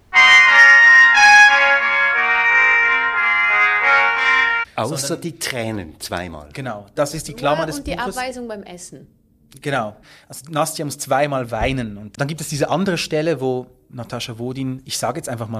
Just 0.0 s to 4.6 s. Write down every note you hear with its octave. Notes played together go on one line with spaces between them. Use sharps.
A#3 D#4 F#4 C6
A#3 C#4 F4 A#5
C4 F4
C4 F#4 G#5
A#3 C#4 F4 C#5
A#3 F4 C#5
A#3 D#4 F#4 A#4
G#3 C4 F4
C4 F4
A#3 F4 G#4
G#3 D#4 F#4
A#3 C#4 F#4 A#4
C4 F4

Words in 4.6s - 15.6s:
Außer sondern, die Tränen zweimal. Genau, das ist die Klammer ja, des Buches. Und die Abweisung beim Essen. Genau. Also Nastja muss zweimal weinen. Und dann gibt es diese andere Stelle, wo Natascha Wodin, ich sage jetzt einfach mal